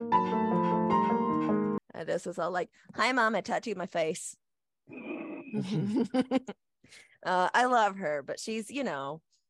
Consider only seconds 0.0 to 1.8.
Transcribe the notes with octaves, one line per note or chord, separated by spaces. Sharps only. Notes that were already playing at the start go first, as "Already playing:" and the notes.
Already playing: A#3
F#3 A5 B5
A3
F3
A3
G3 A#5 C6
A#3
D#3
G#3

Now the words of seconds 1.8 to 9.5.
uh, I just was all like, "Hi, mom, I tattooed my face." Uh, I love her, but she's you know,